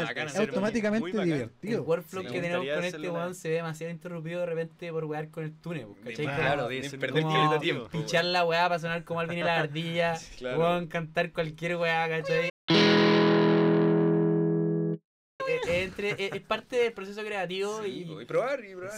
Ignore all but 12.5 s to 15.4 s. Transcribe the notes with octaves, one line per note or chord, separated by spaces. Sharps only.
E3 G#3